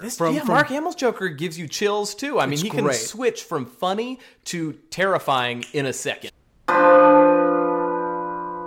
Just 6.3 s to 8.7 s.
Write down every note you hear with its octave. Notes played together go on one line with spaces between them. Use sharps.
F3 D4 B4